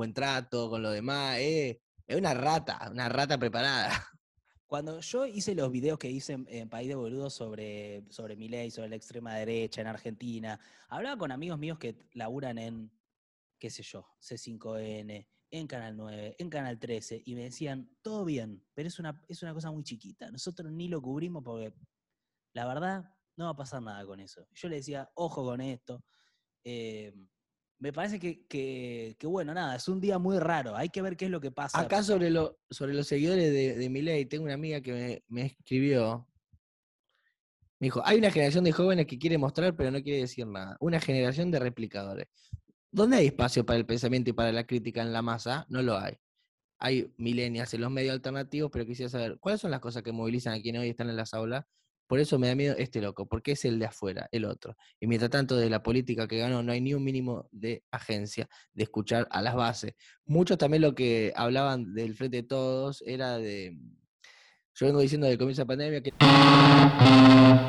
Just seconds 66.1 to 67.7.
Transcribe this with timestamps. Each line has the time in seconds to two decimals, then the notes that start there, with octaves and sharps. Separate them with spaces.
66.22 D3 C#4
67.01 B2 C4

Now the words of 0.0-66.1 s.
buen trato con los demás, eh, es una rata, una rata preparada. Cuando yo hice los videos que hice en, País de Boludos sobre, sobre mi ley, sobre la extrema derecha en Argentina, hablaba con amigos míos que laburan en, qué sé yo, C5N, en Canal 9, en Canal 13, y me decían, todo bien, pero es una, es una cosa muy chiquita. Nosotros ni lo cubrimos porque la verdad no va a pasar nada con eso. Yo le decía, ojo con esto. Eh, me parece que, bueno, nada, es un día muy raro. Hay que ver qué es lo que pasa. Acá sobre, lo, sobre los seguidores de, de ley, tengo una amiga que me, escribió. Me dijo, hay una generación de jóvenes que quiere mostrar pero no quiere decir nada. Una generación de replicadores. ¿Dónde hay espacio para el pensamiento y para la crítica en la masa? No lo hay. Hay millennials en los medios alternativos, pero quisiera saber, ¿cuáles son las cosas que movilizan a quienes hoy están en las aulas por eso me da miedo este loco, porque es el de afuera, el otro. Y mientras tanto, de la política que ganó, no hay ni un mínimo de agencia de escuchar a las bases. Muchos también lo que hablaban del Frente de Todos era de. Yo vengo diciendo desde el comienzo de la pandemia que